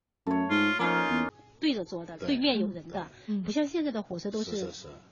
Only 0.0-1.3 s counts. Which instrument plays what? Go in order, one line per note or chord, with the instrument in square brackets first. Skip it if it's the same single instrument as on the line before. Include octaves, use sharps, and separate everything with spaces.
[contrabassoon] F#2 [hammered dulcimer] A3 C#5
[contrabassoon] G#2 [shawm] F4
[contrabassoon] F3 [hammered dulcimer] A#3 C#4 D#4 [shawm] F4
[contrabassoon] E2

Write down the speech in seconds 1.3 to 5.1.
对着坐的，对。对面有人的，嗯。不像现在的火车都是是是，